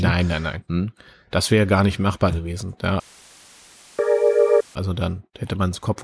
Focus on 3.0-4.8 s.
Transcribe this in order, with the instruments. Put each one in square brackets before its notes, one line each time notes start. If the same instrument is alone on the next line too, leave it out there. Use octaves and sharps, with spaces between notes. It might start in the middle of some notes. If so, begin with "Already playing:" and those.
[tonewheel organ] G#4 A#4 D5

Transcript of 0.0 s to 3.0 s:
Nein, nein, nein. Hm? Das wäre gar nicht machbar gewesen. Ja,